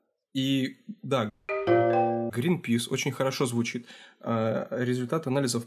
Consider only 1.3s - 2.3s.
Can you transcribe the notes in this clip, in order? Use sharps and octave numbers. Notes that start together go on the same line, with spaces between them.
G4 D#5
A#2 C5 F5
B4 G5